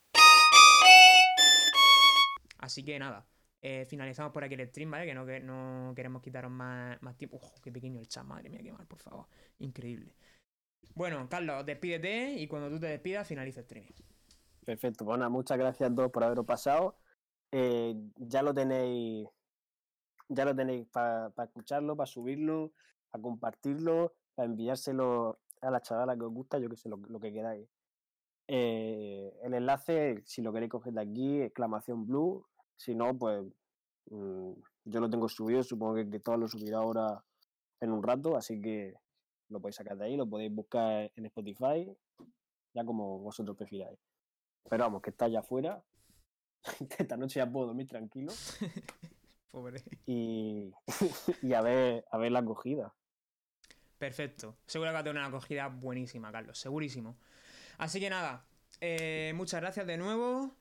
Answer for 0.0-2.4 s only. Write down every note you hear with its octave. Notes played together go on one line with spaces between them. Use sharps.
A#5 D#6
D6 D#6
F#5 E7
A6
C#6